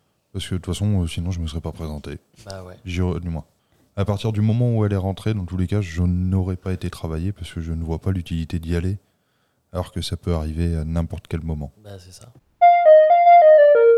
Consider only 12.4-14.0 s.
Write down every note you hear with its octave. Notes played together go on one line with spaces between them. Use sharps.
F5
D#5
F5
F5
D#5
D5
A#4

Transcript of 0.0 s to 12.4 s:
Parce que de toute façon, euh, sinon, je me serais pas présenté. Bah ouais. J'y- Du moins. À partir du moment où elle est rentrée, dans tous les cas, je n'aurais pas été travaillé parce que je ne vois pas l'utilité d'y aller. Alors que ça peut arriver à n'importe quel moment. Bah c'est ça.